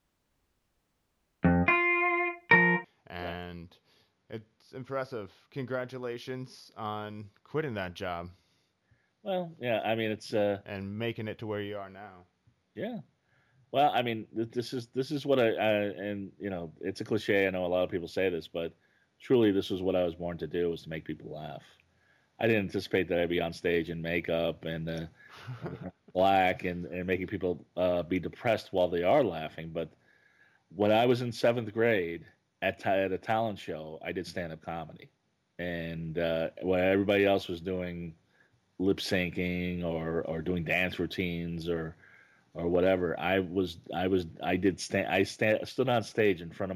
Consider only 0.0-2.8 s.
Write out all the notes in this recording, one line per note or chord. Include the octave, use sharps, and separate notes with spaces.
F2
F4
F3 A#4